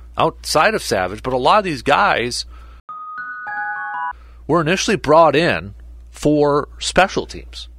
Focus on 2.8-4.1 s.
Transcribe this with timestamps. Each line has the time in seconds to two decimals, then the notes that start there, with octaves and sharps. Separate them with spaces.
2.89 D#6
3.18 F#6
3.47 G#5 G#6
3.57 F#6
3.76 C#6
3.94 B5